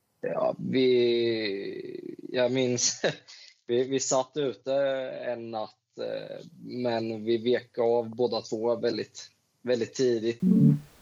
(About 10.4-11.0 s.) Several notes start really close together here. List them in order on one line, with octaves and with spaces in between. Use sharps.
F#3 A#3 A3 C#4 D3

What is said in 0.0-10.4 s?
Ja, vi... Jag minns... Vi, vi satt ute en natt, eh, men vi vek av båda två väldigt, väldigt tidigt.